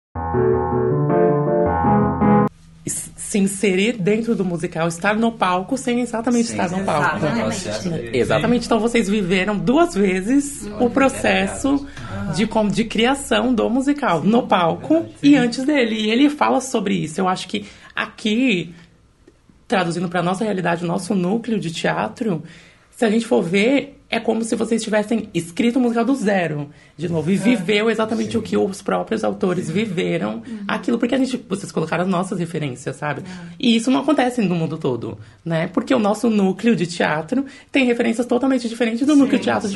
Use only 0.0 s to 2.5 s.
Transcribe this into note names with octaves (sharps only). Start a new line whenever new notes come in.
E2
B2 A3
E2
B2 A3
D3
F3 A3 D4
D3
F3 A3 D4
E2
C3 E3 G#3
E2
C3 E3 G#3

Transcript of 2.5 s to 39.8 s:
se inserir dentro do musical, estar no palco sem exatamente Sim, estar no sim. palco. Exatamente. Exatamente. Então vocês viveram duas vezes o processo de, de criação do musical no palco e antes dele. E ele fala sobre isso. Eu acho que aqui, traduzindo para nossa realidade, o nosso núcleo de teatro, se a gente for ver, é como se vocês tivessem escrito o musical do zero, de novo, e viveu exatamente o que os próprios autores viveram, aquilo, porque a gente, vocês colocaram as nossas referências, sabe? E isso não acontece no mundo todo, né? Porque o nosso núcleo de teatro tem referências totalmente diferentes do núcleo de teatro de